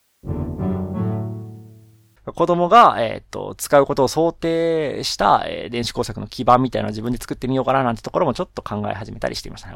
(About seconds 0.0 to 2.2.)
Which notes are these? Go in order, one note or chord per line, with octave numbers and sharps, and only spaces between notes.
F#1 E2 D3
F#2 D3 G3
A2 F#3 A3